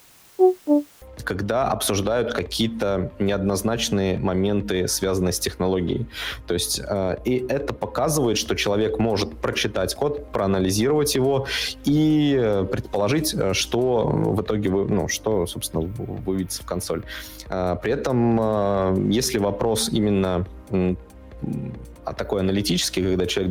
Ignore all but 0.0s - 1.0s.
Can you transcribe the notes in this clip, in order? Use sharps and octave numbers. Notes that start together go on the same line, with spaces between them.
F#4
D4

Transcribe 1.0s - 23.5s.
когда обсуждают какие-то неоднозначные моменты, связанные с технологией. То есть, э, и это показывает, что человек может прочитать код, проанализировать его и э, предположить, что в итоге, вы, ну, что, собственно, выведется в консоль. При этом, если вопрос именно а такой аналитический, когда человек